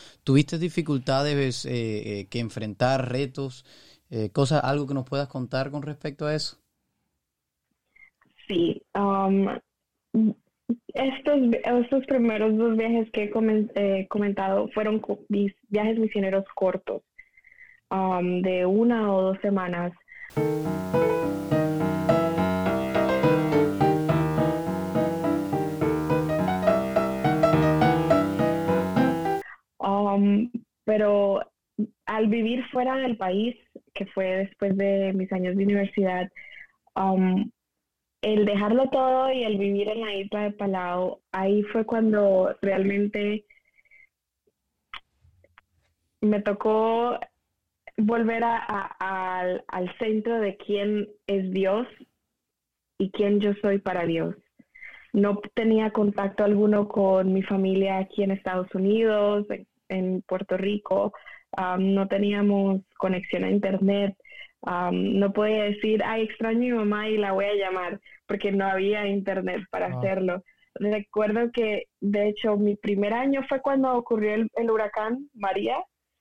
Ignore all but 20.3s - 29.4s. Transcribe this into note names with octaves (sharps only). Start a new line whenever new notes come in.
D#3 A4
F#2
E3 B4
A4
B4
G2
D#3 D#5
F#2
E3 E5
F#2
C2
C2 D#5
C5
D#3 B4
G2 A4
D#3 G4
D#2 E4
E3 D#4
F#2
E3 D#4
G2 E4
D#3 G4
D#2 A4
D#3 B4
D#5
F#2
F#5
D#5
C2 E5
C2 E5
D#3 F#5
E5
D#2
D#5
E3 F#5
G2 E5
E3 D#5
F#2 B4
E3 C4
G4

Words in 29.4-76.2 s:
Um, pero al vivir fuera del país, que fue después de mis años de universidad, el dejarlo todo y el vivir en la isla de Palau, ahí fue cuando realmente me tocó volver al, al centro de quién es Dios y quién yo soy para Dios. No tenía contacto alguno con mi familia aquí en Estados Unidos, en, Puerto Rico. no teníamos conexión a Internet. No podía decir, ay, extraño a mi mamá y la voy a llamar, porque no había Internet para hacerlo. Recuerdo que, de hecho, mi primer año fue cuando ocurrió el, huracán María.